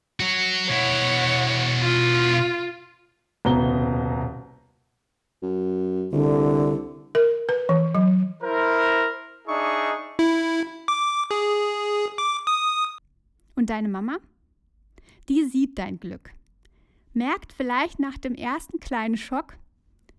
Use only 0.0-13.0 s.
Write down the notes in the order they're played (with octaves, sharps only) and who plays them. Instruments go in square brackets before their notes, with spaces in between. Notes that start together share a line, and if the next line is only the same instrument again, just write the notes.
[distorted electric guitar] F#4 C#5
[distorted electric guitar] B2 E4 [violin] C#5 F#5
[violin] F4
[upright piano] D#1 C2 B2 B3 A#5 G7
[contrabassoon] F#2
[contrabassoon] C2 [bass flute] D3
[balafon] A#4
B4
E3
F#3
[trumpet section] E4 A#4 C5
D4 D#4 G#4 E5 C#6 D#6
[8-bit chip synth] E4
D6
G#4
D6
D#6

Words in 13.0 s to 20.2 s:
Und deine Mama? Die sieht dein Glück. Merkt vielleicht nach dem ersten kleinen Schock,